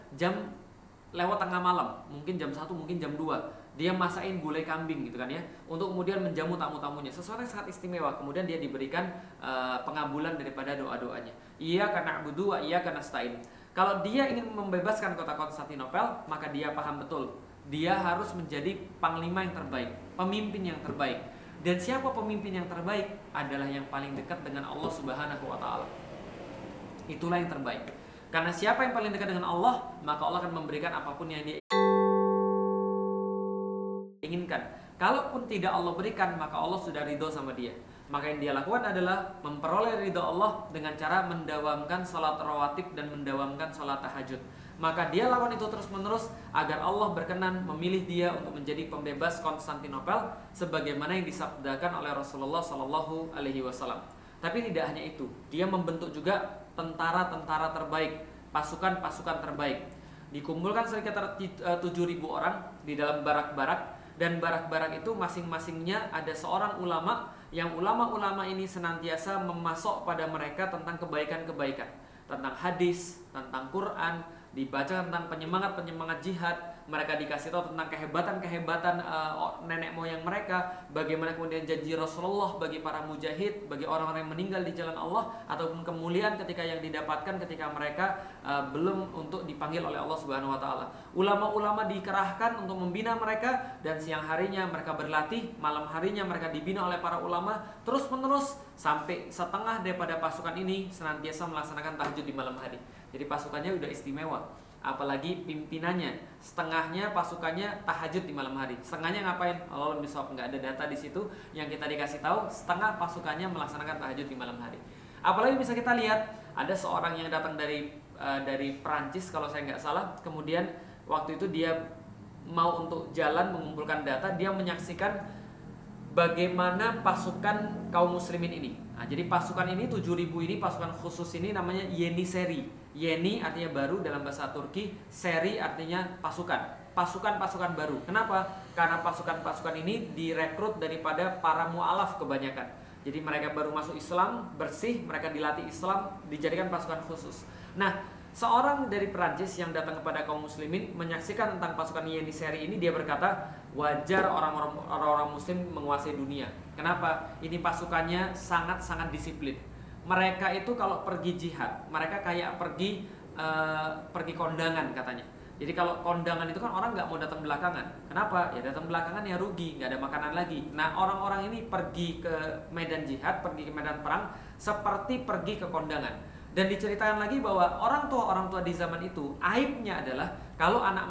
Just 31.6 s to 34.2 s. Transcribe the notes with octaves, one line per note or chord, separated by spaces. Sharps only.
G3 G4 A4 B4 A5 C#6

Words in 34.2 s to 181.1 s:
inginkan. Kalaupun tidak Allah berikan, maka Allah sudah ridho sama dia. Maka yang dia lakukan adalah memperoleh ridho Allah dengan cara mendawamkan sholat rawatib dan mendawamkan sholat tahajud. Maka dia lakukan itu terus menerus agar Allah berkenan memilih dia untuk menjadi pembebas Konstantinopel sebagaimana yang disabdakan oleh Rasulullah Shallallahu Alaihi Wasallam. Tapi tidak hanya itu, dia membentuk juga tentara-tentara terbaik, pasukan-pasukan terbaik dikumpulkan sekitar 7.000 eh, orang di dalam barak-barak dan barak-barak itu masing-masingnya ada seorang ulama yang ulama-ulama ini senantiasa memasok pada mereka tentang kebaikan-kebaikan. Tentang hadis, tentang Quran, dibaca tentang penyemangat-penyemangat jihad, mereka dikasih tahu tentang kehebatan-kehebatan uh, nenek moyang mereka, bagaimana kemudian janji Rasulullah bagi para mujahid, bagi orang-orang yang meninggal di jalan Allah ataupun kemuliaan ketika yang didapatkan ketika mereka uh, belum untuk dipanggil oleh Allah Subhanahu wa taala. Ulama-ulama dikerahkan untuk membina mereka dan siang harinya mereka berlatih, malam harinya mereka dibina oleh para ulama terus-menerus sampai setengah daripada pasukan ini senantiasa melaksanakan tahajud di malam hari. Jadi pasukannya udah istimewa. Apalagi pimpinannya, setengahnya pasukannya tahajud di malam hari. Setengahnya ngapain? Allah lebih soal nggak ada data di situ yang kita dikasih tahu. Setengah pasukannya melaksanakan tahajud di malam hari. Apalagi bisa kita lihat ada seorang yang datang dari uh, dari Perancis kalau saya nggak salah. Kemudian waktu itu dia mau untuk jalan mengumpulkan data, dia menyaksikan bagaimana pasukan kaum muslimin ini. Nah, jadi pasukan ini 7000 ini pasukan khusus ini namanya Yeni Seri. Yeni artinya baru dalam bahasa Turki, seri artinya pasukan. Pasukan-pasukan baru. Kenapa? Karena pasukan-pasukan ini direkrut daripada para mualaf kebanyakan. Jadi mereka baru masuk Islam, bersih, mereka dilatih Islam, dijadikan pasukan khusus. Nah, seorang dari Perancis yang datang kepada kaum muslimin menyaksikan tentang pasukan Yeni seri ini dia berkata, wajar orang-orang orang-orang muslim menguasai dunia. Kenapa? Ini pasukannya sangat-sangat disiplin. Mereka itu kalau pergi jihad mereka kayak pergi uh, pergi kondangan katanya. Jadi kalau kondangan itu kan orang nggak mau datang belakangan. Kenapa? Ya datang belakangan ya rugi nggak ada makanan lagi. Nah orang-orang ini pergi ke medan jihad pergi ke medan perang seperti pergi ke kondangan dan diceritakan lagi bahwa orang tua orang tua di zaman itu aibnya adalah kalau anak